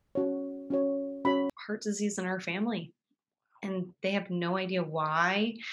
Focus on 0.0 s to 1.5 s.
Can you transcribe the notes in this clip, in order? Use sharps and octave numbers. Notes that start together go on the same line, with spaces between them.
C#4 F#4 C#5
C#4 F#4 C#5
C#4 F#4 C#5 B5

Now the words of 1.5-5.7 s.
heart disease in our family. And they have no idea why.